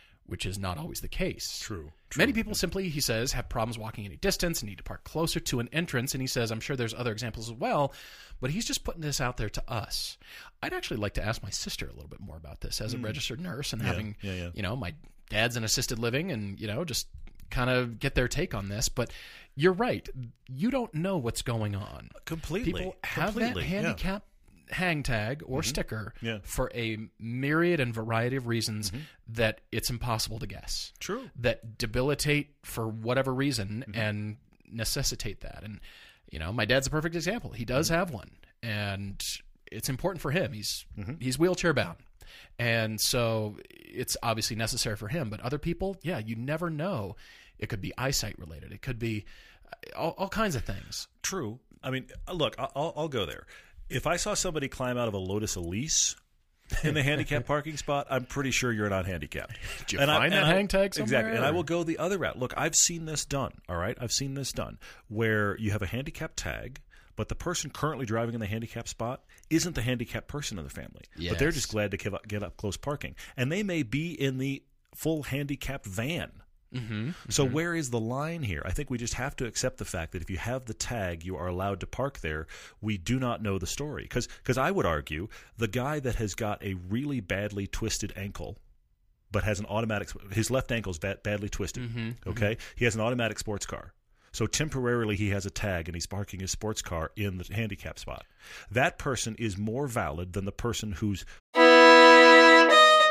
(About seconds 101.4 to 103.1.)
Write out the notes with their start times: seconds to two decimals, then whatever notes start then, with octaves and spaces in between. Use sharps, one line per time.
101.57 B3 E4
102.70 D#5